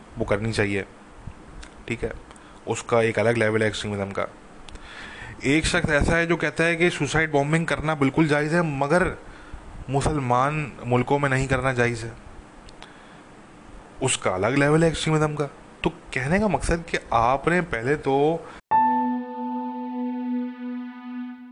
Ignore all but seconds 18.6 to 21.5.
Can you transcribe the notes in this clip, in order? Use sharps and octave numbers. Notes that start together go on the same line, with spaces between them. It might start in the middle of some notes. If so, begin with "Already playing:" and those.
B3 A5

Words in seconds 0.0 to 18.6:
वो करनी चाहिए। ठीक है उसका एक अलग लेवल है एक्सट्रीमिज्म का। एक शख्स ऐसा है जो कहता है कि सुसाइड बॉम्बिंग करना बिल्कुल जायज़ है मगर मुसलमान मुल्कों में नहीं करना जायज़ है। उसका अलग लेवल है एक्सट्रीमिज्म का। तो कहने का मकसद कि आपने पहले तो